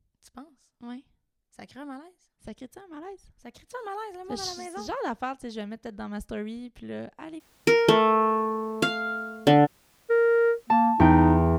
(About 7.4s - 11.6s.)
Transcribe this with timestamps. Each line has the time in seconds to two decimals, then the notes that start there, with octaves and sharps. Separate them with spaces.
7.67 A#4
7.88 A3
8.82 F5
9.47 D3
10.10 A#4
10.70 A#3 A5
11.00 E2 D#4 G5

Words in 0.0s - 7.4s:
Tu penses? Ouais. Ça crée un malaise? Ça crée-tu un malaise? Ça crée-tu un malaise, le monde à la C'est maison? ce genre d'affaire, tu sais, je vais mettre peut-être dans ma story, puis là, allez